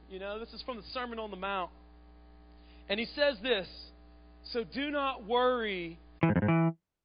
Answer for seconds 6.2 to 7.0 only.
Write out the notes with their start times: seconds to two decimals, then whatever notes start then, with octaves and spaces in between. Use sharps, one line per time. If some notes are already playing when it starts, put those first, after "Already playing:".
6.23 E3
6.29 G#2
6.36 F2
6.42 G#2
6.48 E3